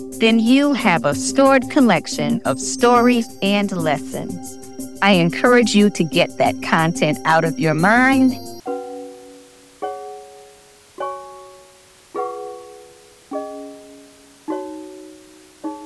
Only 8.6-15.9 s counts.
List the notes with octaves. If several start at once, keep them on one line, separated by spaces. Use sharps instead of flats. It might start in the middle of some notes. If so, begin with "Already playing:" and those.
C#4 F#4 B4 F#5
G#4 C#5 F#5
F#4 C#5 G#5 C#6
F4 G#4 B4 F#5 C#6
C#4 G#4 D#5
D#4 F#4 C#5
D#4 G#4 C#5